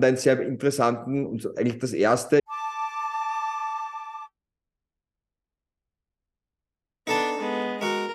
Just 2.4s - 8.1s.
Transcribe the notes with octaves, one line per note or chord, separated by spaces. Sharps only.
A5 D6
B3 D4 D#4 A4 A5
G#3 B3
G#3 F#4 A#4